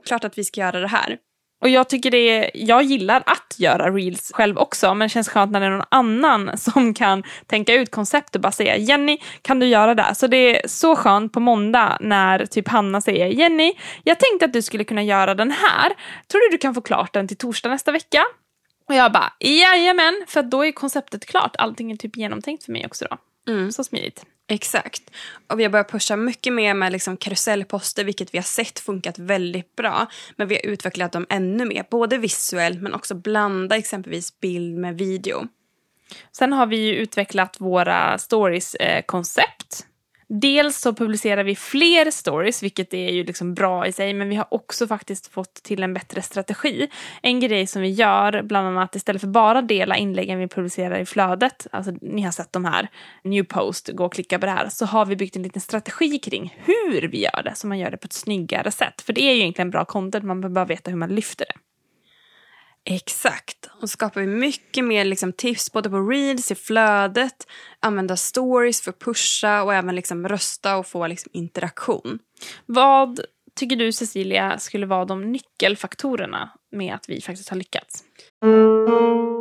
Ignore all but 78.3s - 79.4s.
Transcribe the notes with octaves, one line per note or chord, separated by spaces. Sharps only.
A3
A#3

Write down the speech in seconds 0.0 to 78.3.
Klart att vi ska göra det här. Och jag tycker det är, jag gillar att göra reels själv också, men det känns skönt när det är någon annan som kan tänka ut koncept och bara säga Jenny, kan du göra det? Så det är så skönt på måndag när typ Hanna säger Jenny, jag tänkte att du skulle kunna göra den här. Tror du du kan få klart den till torsdag nästa vecka? Och jag bara, jajamän, för då är konceptet klart. Allting är typ genomtänkt för mig också då. Mm. Så smidigt. Exakt. Och vi har börjat pusha mycket mer med liksom karusellposter vilket vi har sett funkat väldigt bra. Men vi har utvecklat dem ännu mer, både visuellt men också blanda exempelvis bild med video. Sen har vi utvecklat våra stories-koncept. Eh, Dels så publicerar vi fler stories, vilket är ju liksom bra i sig, men vi har också faktiskt fått till en bättre strategi. En grej som vi gör, bland annat istället för bara dela inläggen vi publicerar i flödet, alltså ni har sett de här, new post, gå och klicka på det här, så har vi byggt en liten strategi kring hur vi gör det, så man gör det på ett snyggare sätt. För det är ju egentligen bra content, man behöver bara veta hur man lyfter det. Exakt. Och skapar vi mycket mer liksom, tips både på reels, i flödet, använda stories för att pusha och även liksom, rösta och få liksom, interaktion. Vad tycker du Cecilia skulle vara de nyckelfaktorerna med att vi faktiskt har lyckats?